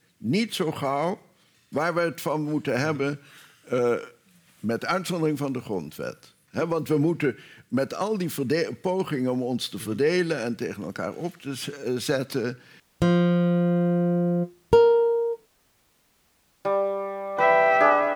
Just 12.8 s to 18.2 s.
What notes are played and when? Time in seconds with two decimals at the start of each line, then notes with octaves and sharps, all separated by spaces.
13.02 F3
14.73 A#4
16.65 G3
17.38 B4 E5 G5
17.81 D4 G#4